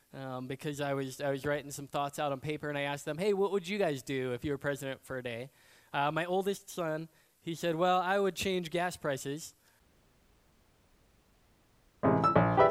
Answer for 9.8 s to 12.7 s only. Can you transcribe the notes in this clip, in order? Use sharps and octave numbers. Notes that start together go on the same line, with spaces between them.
A1 C3 G#3
E6
A#1
G4 G#4 B4 D5 E5